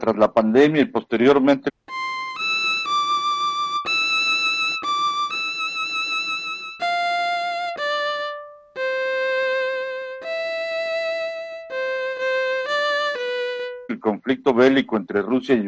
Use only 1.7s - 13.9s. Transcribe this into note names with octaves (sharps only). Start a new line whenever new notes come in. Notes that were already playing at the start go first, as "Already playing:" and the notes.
C6
E6
D6
E6
D6
E6
F5
D5
C5
E5
C5
C5
D5
B4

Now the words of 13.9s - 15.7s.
el conflicto bélico entre Rusia y